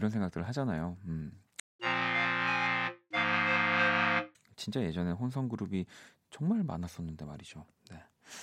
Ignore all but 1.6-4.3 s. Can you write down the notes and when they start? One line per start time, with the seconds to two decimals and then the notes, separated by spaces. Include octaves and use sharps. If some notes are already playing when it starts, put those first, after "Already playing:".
1.82 A#2 F3 C4 A#5
2.14 F5
2.47 G#5
3.12 G#2 F3 A#3 F5
3.46 C5
3.78 C5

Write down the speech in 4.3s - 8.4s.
진짜 예전에 혼성 그룹이 정말 많았었는데 말이죠. 네.